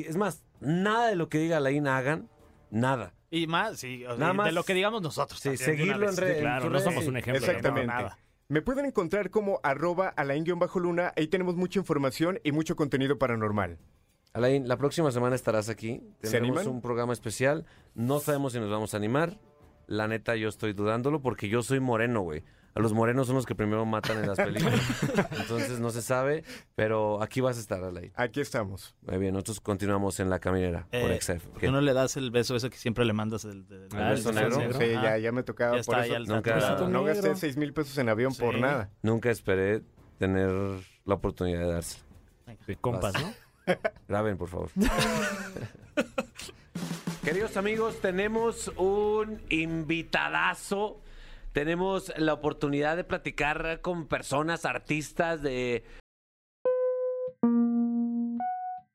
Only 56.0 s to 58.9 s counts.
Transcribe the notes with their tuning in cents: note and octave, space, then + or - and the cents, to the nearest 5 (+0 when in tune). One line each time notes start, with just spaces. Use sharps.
B4 +45
A#3 +20
F#5 -10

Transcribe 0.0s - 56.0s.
Es más, nada de lo que diga Alain hagan. Nada. Y más, sí, o sea, Nada más- de lo que digamos nosotros. Sí, también, seguirlo en redes. Claro, no somos un ejemplo. de Exactamente. nada. Me pueden encontrar como arroba alain-luna. Ahí tenemos mucha información y mucho contenido paranormal. Alain, la próxima semana estarás aquí. ¿Se Tendremos un programa especial. No sabemos si nos vamos a animar. La neta, yo estoy dudándolo porque yo soy moreno, güey. A los morenos son los que primero matan en las películas. Entonces no se sabe, pero aquí vas a estar, Alain. Aquí estamos. Muy bien, nosotros continuamos en la caminera por Eh, XF. ¿por qué no le das el beso ese que siempre le mandas Ah, del beso negro? Sí, ya, ya me tocaba. Ya por está, eso nunca- no gasté seis mil pesos en avión por Sí. nada. Nunca esperé tener la oportunidad de dársela. De compas, ¿no? Graben, por favor. Queridos amigos, tenemos un invitadazo. Tenemos la oportunidad de platicar con personas, artistas de,